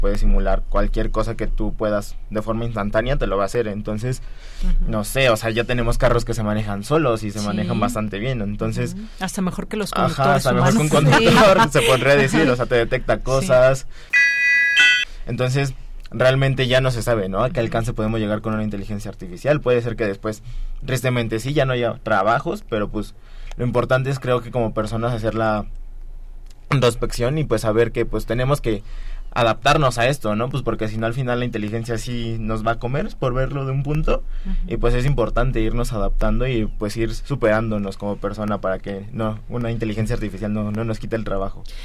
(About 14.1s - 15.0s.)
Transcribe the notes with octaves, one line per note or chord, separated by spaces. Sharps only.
G#6 B6 D#7
F#6 B6 E7 G7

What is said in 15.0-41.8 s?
Entonces, realmente ya no se sabe, ¿no? A qué alcance podemos llegar con una inteligencia artificial. Puede ser que después, tristemente, sí, ya no haya trabajos, pero pues lo importante es creo que como personas hacer la introspección y pues saber que pues tenemos que adaptarnos a esto, ¿no? Pues porque si no al final la inteligencia sí nos va a comer por verlo de un punto y pues es importante irnos adaptando y pues ir superándonos como persona para que no una inteligencia artificial no, no nos quite el trabajo.